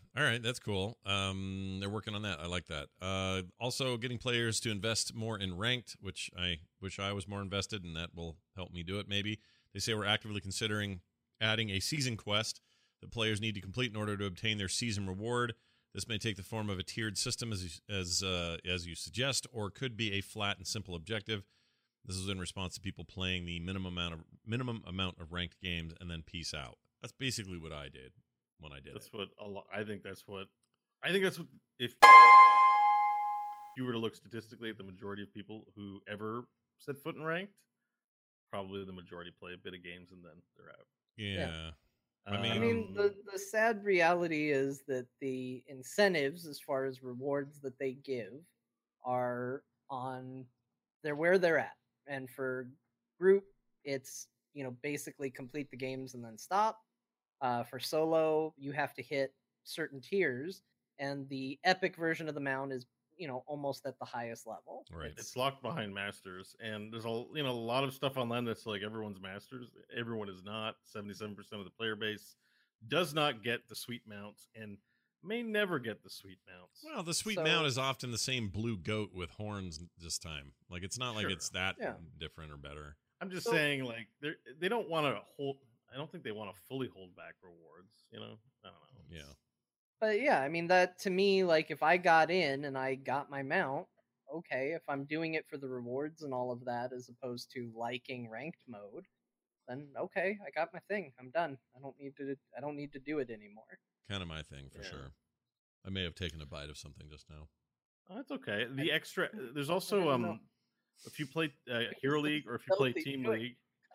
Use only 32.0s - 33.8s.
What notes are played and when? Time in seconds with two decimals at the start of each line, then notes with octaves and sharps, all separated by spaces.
32.03 G#5 C6